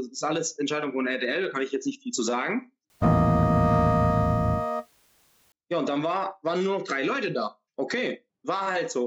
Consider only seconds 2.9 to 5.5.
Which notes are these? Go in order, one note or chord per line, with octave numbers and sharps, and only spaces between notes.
D#1 A1 E2 A#3 D#5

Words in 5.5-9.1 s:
Ja, und dann war, waren nur noch drei Leute da. Okay, war halt so.